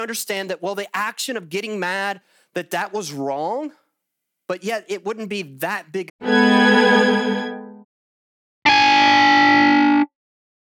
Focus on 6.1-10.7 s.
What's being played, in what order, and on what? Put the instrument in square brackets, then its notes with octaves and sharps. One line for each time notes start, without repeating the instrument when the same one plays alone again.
[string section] G#3 B3 A4 B4 G5 G#6
[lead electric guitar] D4 G#5